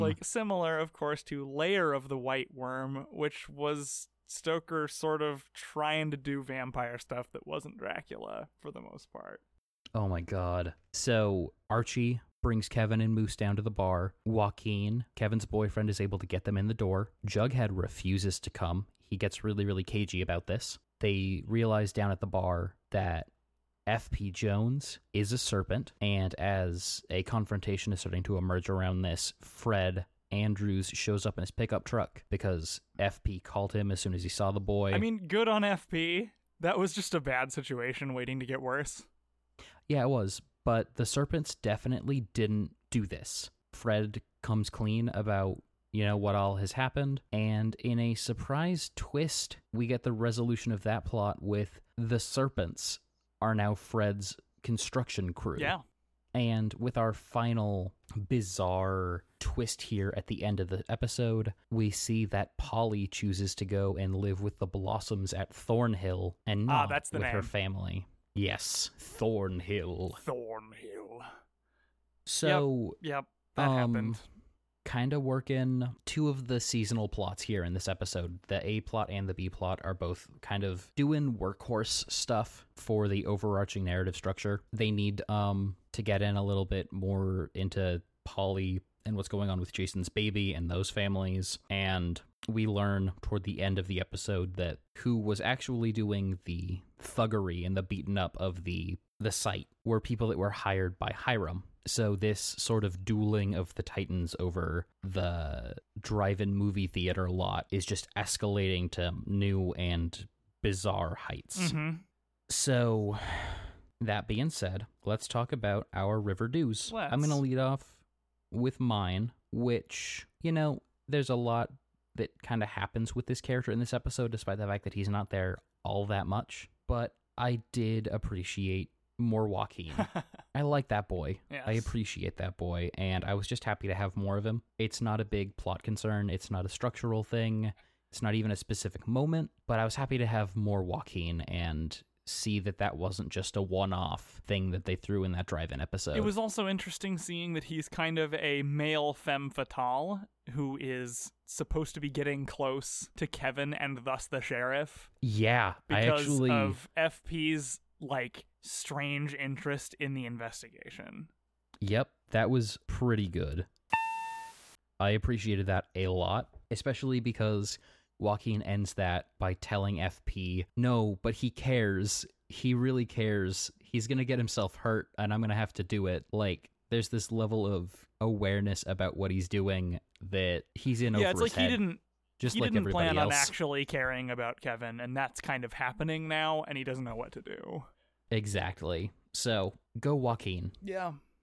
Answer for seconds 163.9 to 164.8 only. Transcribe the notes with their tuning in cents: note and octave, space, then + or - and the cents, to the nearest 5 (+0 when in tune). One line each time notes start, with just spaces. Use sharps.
A5 +40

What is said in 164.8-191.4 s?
I appreciated that a lot, especially because Joaquin ends that by telling FP, no, but he cares. He really cares. He's going to get himself hurt, and I'm going to have to do it. Like, there's this level of awareness about what he's doing that he's in over yeah, it's his like he didn't just he like didn't plan on actually caring about Kevin, and that's kind of happening now, and he doesn't know what to do. Exactly. So, go Joaquin. Yeah,